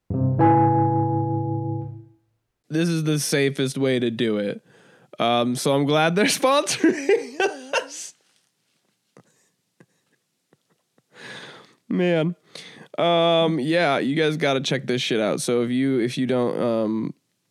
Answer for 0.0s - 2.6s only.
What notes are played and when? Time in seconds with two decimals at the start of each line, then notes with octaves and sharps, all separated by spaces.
0.10 G2 C3
0.38 A2 C#3 E4 B4 G#5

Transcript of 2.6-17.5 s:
this is the safest way to do it. Um, so I'm glad they're sponsoring us. Man, um, yeah, you guys got to check this shit out. So if you if you don't, um,